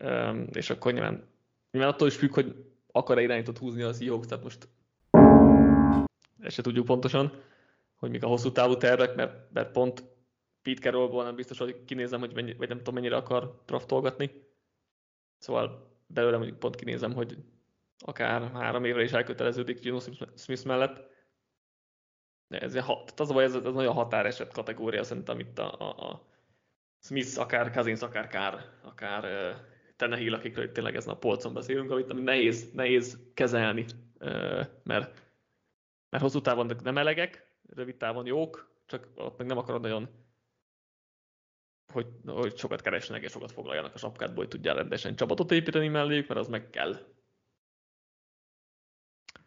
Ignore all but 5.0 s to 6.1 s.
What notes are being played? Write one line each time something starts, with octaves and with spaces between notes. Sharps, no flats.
F#1 D2 C#3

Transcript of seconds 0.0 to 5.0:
és akkor nyilván, nyilván attól is függ, hogy akar-e irányítót húzni az Seahawks, tehát most